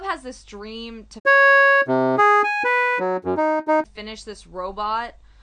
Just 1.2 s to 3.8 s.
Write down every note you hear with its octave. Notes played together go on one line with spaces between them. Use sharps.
C#5
C3
G#4
G#5
B4
F#3
F#2
D#4
D#4